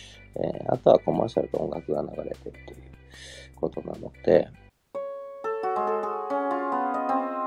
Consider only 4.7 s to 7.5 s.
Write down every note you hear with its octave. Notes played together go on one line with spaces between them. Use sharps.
C#5
A4
F#4
G#3
A4
G#4
C#4
F4
B3
D#5
C4